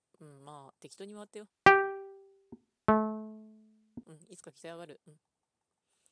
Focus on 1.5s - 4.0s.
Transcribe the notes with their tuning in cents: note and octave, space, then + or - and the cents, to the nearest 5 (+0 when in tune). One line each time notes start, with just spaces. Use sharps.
G4 -5
A3 -30